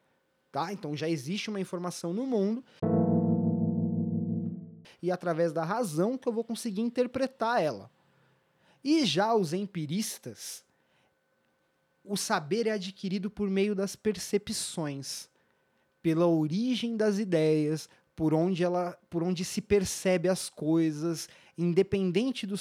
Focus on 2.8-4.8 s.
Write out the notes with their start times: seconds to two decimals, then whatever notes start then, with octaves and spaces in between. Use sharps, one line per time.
2.82 G#2 E3 F#3 A3 A#3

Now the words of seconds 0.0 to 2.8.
Tá? Então já existe uma informação no mundo